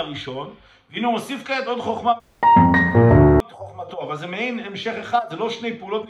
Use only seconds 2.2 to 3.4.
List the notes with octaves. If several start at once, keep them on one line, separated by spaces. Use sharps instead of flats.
A#5
F2
A#6
A#2
D2